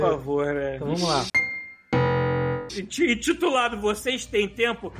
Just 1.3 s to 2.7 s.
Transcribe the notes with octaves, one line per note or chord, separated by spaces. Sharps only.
C7
F1